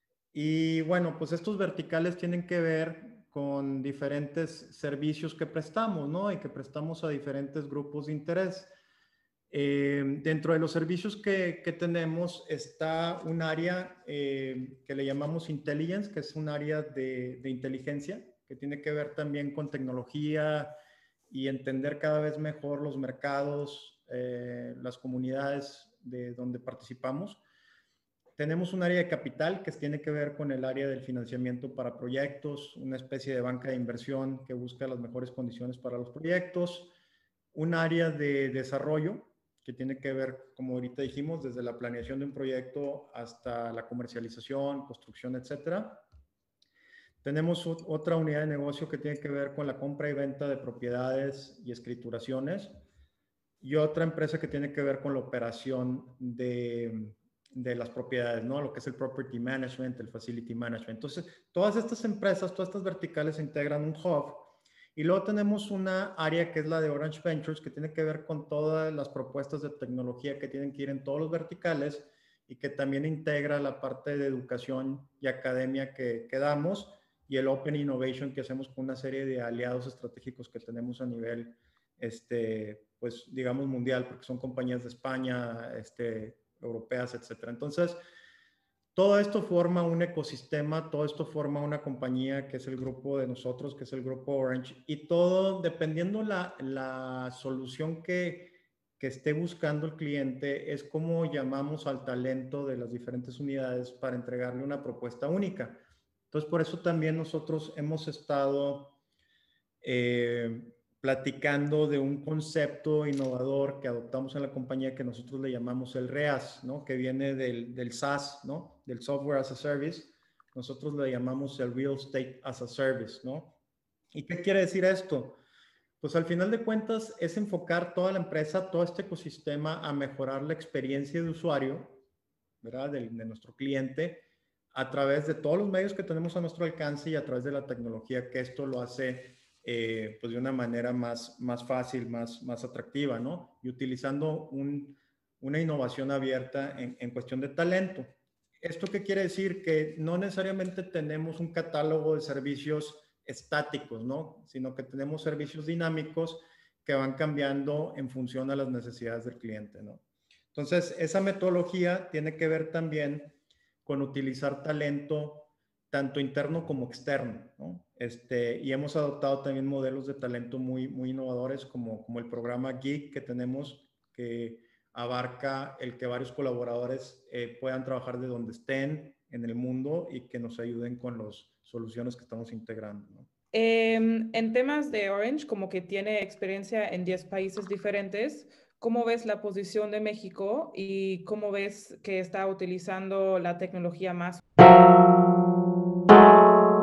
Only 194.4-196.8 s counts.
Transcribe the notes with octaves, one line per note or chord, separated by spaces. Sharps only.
F3 F#3 A#4 E5
F#3 G#3 A3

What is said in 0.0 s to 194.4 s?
Y bueno, pues estos verticales tienen que ver con diferentes servicios que prestamos, ¿no? Y que prestamos a diferentes grupos de interés. Eh, dentro de los servicios que, tenemos está un área eh, que le llamamos intelligence, que es un área de, de inteligencia, que tiene que ver también con tecnología y entender cada vez mejor los mercados, eh, las comunidades de donde participamos. Tenemos un área de capital que tiene que ver con el área del financiamiento para proyectos, una especie de banca de inversión que busca las mejores condiciones para los proyectos, un área de desarrollo que tiene que ver, como ahorita dijimos, desde la planeación de un proyecto hasta la comercialización, construcción, etcétera tenemos otra unidad de negocio que tiene que ver con la compra y venta de propiedades y escrituraciones y otra empresa que tiene que ver con la operación de, de las propiedades, ¿no? Lo que es el property management, el facility management. Entonces, todas estas empresas, todas estas verticales integran un hub y luego tenemos una área que es la de Orange Ventures, que tiene que ver con todas las propuestas de tecnología que tienen que ir en todos los verticales y que también integra la parte de educación y academia que, que damos y el Open Innovation que hacemos con una serie de aliados estratégicos que tenemos a nivel, este, pues digamos mundial, porque son compañías de España, este, europeas, etcétera. Entonces, todo esto forma un ecosistema, todo esto forma una compañía que es el grupo de nosotros, que es el grupo Orange, y todo dependiendo la, la solución que, que esté buscando el cliente, es como llamamos al talento de las diferentes unidades para entregarle una propuesta única. Entonces, por eso también nosotros hemos estado eh, platicando de un concepto innovador que adoptamos en la compañía que nosotros le llamamos el REAS, ¿no? que viene del, del SaaS, ¿no? del Software as a Service. Nosotros le llamamos el Real Estate as a Service. ¿no? ¿Y qué quiere decir esto? Pues al final de cuentas es enfocar toda la empresa, todo este ecosistema a mejorar la experiencia de usuario, ¿verdad? de, de nuestro cliente a través de todos los medios que tenemos a nuestro alcance y a través de la tecnología, que esto lo hace eh, pues de una manera más, más fácil, más, más atractiva, ¿no? Y utilizando una innovación abierta en, en cuestión de talento. ¿Esto qué quiere decir? Que no necesariamente tenemos un catálogo de servicios estáticos, ¿no? Sino que tenemos servicios dinámicos que van cambiando en función a las necesidades del cliente, ¿no? Entonces, esa metodología tiene que ver también con utilizar talento tanto interno como externo, ¿no? Este, y hemos adoptado también modelos de talento muy, muy innovadores como, como el programa Geek que tenemos, que abarca el que varios colaboradores eh, puedan trabajar de donde estén en el mundo y que nos ayuden con las soluciones que estamos integrando. Em, en temas de Orange, como que tiene experiencia en 10 países diferentes, ¿Cómo ves la posición de México y cómo ves que está utilizando la tecnología más